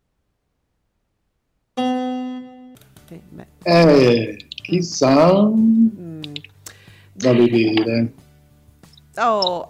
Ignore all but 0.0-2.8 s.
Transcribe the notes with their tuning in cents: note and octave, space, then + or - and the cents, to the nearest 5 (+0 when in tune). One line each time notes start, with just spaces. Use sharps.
B3 +45